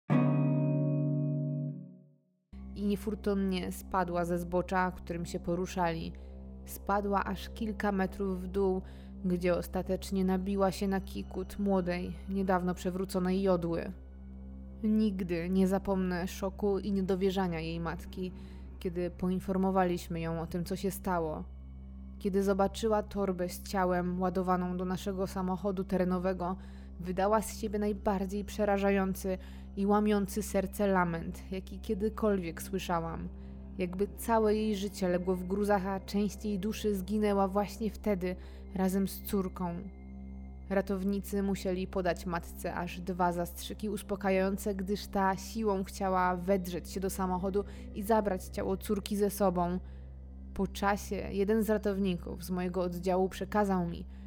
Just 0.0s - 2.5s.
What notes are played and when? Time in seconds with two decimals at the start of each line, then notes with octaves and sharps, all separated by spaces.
0.10 D3 F#3 B3 C#4 D#4